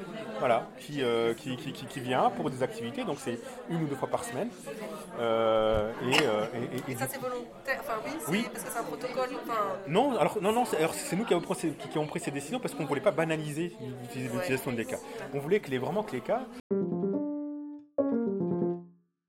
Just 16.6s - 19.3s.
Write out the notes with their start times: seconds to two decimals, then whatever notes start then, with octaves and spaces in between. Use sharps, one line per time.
16.71 G3
16.81 F3
16.92 F3
17.02 G3
17.13 D4
17.98 C#4
18.12 A#3
18.26 G3
18.40 F3
18.51 F3
18.61 F3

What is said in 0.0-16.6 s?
Voilà, euh, qui, qui, qui, vient pour des activités, donc c'est une ou deux fois par semaine. Euh, euh, et, et, ça c'est volontaire, enfin oui, parce que c'est un protocole. Non, alors non, non, c'est nous qui avons, pris, qui avons, pris ces décisions parce qu'on ne voulait pas banaliser l'utilisation de l'ECA. On voulait que les, vraiment que l'ECA,